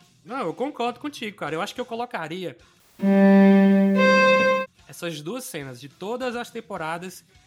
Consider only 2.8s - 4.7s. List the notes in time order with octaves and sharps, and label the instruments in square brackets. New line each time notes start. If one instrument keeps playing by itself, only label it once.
[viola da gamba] G3
C5